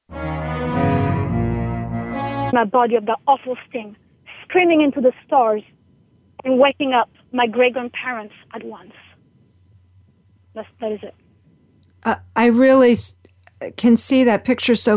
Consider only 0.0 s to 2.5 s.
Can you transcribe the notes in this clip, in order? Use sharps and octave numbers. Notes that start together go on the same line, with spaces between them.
D#2 D#3 C#4
B3
G#1 F#2 C#3 E3
A#1 A#2
A#1 A#2
C#4